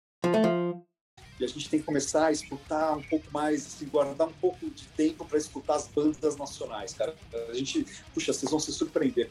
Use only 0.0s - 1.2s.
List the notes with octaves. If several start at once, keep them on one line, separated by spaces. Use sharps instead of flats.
F3
A3
F3